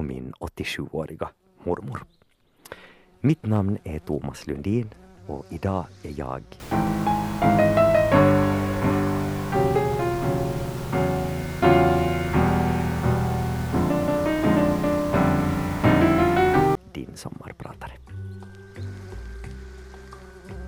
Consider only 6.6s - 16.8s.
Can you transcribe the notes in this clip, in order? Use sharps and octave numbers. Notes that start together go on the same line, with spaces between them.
G#1 G#2 E3 G#3 G5
G#5
G#1 G#2 E3 G#3 F5
D#5
E5
D#5
G1 G2 D3 C#5
G1 G2 D3
E1 D#2 C#3 F#3 G4
G#4
F4
E1 D#2 C#3 F#3
E2 C#3 F#3
E2 C#3 F#3 F4
E1 E2 B2 G3
E1 E2 B2 G3
F#1 F2 D3 F3 G#3
D4
D4
D#4
F#1 F2 D3 F3 G#3 D#4
D4
D4
F#1 F2 D3 G3
F#1 F2 D3 G3 D#4
E4
F4
F#4
C3 D#3 G4